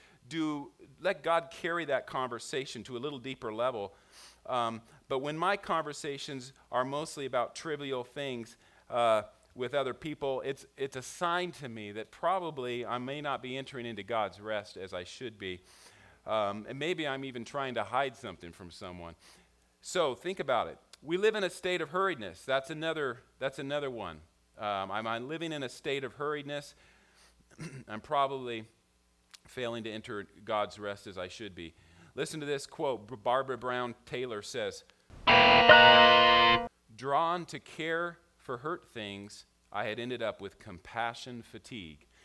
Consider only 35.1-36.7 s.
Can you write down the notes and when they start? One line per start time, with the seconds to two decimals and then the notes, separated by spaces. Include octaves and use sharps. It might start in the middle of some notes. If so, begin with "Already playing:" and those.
35.28 A#3 E4 B4 G5
35.69 F4 D#5 A#5 F#6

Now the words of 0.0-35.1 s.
do let God carry that conversation to a little deeper level. Um, but when my conversations are mostly about trivial things uh, with other people, it's, it's a sign to me that probably I may not be entering into God's rest as I should be. Um, and maybe I'm even trying to hide something from someone. So think about it. We live in a state of hurriedness. That's another, that's another one. Um, I'm, I'm living in a state of hurriedness. I'm probably failing to enter God's rest as I should be. Listen to this quote Barbara Brown Taylor says,